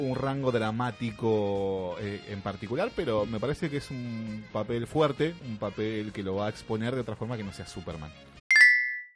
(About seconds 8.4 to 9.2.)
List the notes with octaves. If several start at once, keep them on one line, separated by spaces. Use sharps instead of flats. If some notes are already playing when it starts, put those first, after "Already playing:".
C7
A6
B6